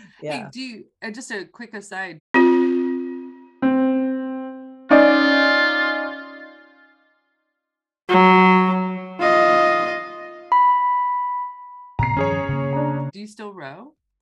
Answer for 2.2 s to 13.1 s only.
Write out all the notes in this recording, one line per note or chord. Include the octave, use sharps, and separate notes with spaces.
C4 F4
C4
C#4 D#4 F4 D5
F#3
F4 D#5
B5
A2 C3 B3 A#5 C7
G2 D#3 F3 C#4 G#4 C#5
C#3 A#3
D4 A#5